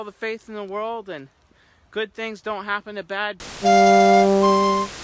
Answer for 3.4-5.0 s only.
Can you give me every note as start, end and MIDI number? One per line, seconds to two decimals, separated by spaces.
3.64 4.83 55
3.64 4.23 77
4.42 4.82 84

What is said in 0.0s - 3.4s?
the faith in the world, and good things don't happen to bad